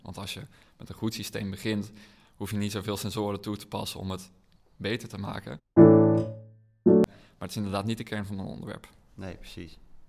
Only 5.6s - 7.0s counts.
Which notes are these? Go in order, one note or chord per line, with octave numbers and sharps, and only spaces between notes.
A2 E3 D4 A4
F#3 A3 D4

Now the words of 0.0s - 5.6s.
want als je met een goed systeem begint hoef je niet zoveel sensoren toe te passen om het beter te maken.